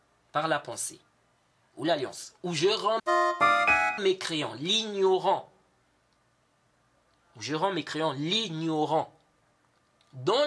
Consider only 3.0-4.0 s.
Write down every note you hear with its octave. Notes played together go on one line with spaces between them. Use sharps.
F4 D#5
D5 F5 D6 D#6
E5 F#5 G#5 D#7